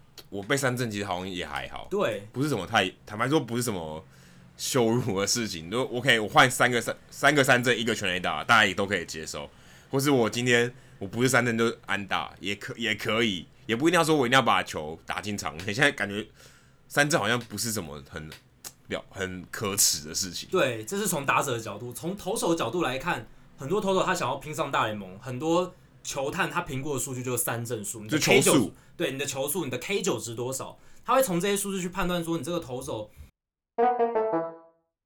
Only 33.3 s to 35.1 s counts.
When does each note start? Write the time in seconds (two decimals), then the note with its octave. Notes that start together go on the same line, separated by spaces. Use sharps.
33.78 A#3
33.82 B3
33.99 A#3
34.15 A3
34.33 E3